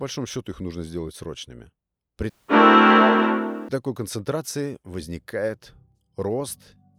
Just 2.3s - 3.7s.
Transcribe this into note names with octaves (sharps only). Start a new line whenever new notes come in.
A3 C4 D4 E4 F#4 A#4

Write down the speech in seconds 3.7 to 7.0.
такой концентрации возникает рост